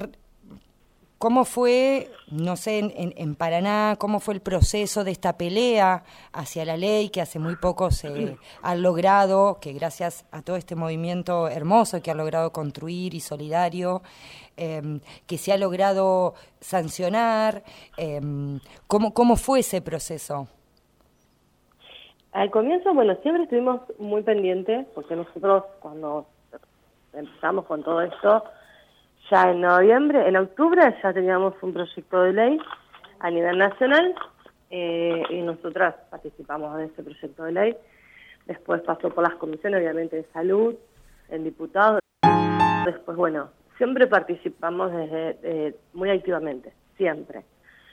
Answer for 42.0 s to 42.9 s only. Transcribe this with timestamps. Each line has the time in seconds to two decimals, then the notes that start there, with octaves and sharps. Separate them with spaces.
42.23 G#2 F3 G#5
42.60 A5